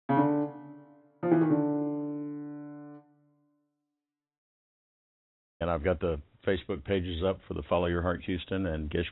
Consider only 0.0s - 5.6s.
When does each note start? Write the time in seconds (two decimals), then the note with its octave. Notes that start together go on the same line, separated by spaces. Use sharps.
0.09 C#3
0.17 D3
1.23 F3
1.31 E3
1.41 D#3
1.50 D3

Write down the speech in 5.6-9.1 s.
and I've got the Facebook pages up for the Follow Your Heart Houston and Gish